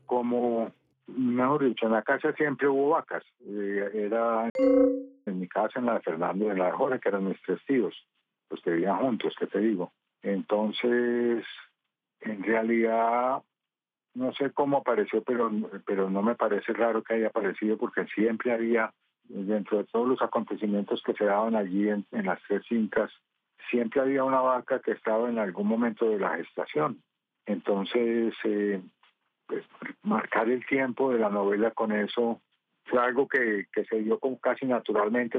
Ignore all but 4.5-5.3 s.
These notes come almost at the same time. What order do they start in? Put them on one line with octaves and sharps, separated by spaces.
C5 C#4 B4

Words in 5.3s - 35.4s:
en mi casa, en la de Fernando y en la de Jorge, que eran mis tres tíos, los que vivían juntos, que te digo. Entonces, en realidad, no sé cómo apareció, pero, pero no me parece raro que haya aparecido porque siempre había dentro de todos los acontecimientos que se daban allí en, las tres fincas, siempre había una vaca que estaba en algún momento de la gestación. Entonces, eh, pues, marcar el tiempo de la novela con eso fue algo que, se dio como casi naturalmente